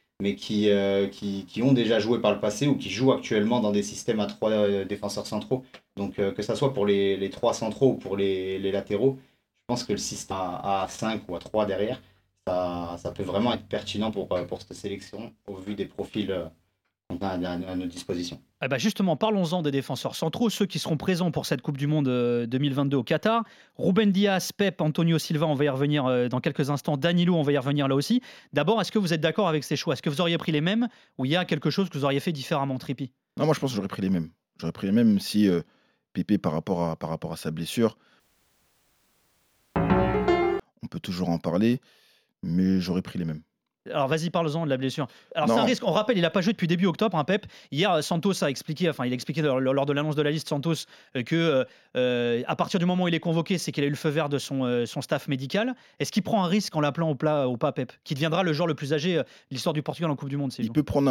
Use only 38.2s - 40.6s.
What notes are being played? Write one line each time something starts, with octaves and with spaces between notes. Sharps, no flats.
A1
B1
G#4
F4
G4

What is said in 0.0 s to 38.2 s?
mais qui, euh, qui, ont déjà joué par le passé ou qui jouent actuellement dans des systèmes à trois euh, défenseurs centraux. Donc euh, que ça soit pour les, trois centraux ou pour les, latéraux, je pense que le système à, 5 ou à 3 derrière, ça, ça, peut vraiment être pertinent pour, pour cette sélection au vu des profils à, notre disposition. Eh ben justement, parlons-en des défenseurs centraux, ceux qui seront présents pour cette Coupe du Monde 2022 euh, au Qatar. Ruben Diaz, Pep, Antonio Silva, on va y revenir euh, dans quelques instants. Danilo, on va y revenir là aussi. D'abord, est-ce que vous êtes d'accord avec ces choix? Est-ce que vous auriez pris les mêmes ou il y a quelque chose que vous auriez fait différemment, Tripi Non, moi je pense que j'aurais pris les mêmes. J'aurais pris les mêmes si euh, Pépé, par rapport, à, par rapport à sa blessure,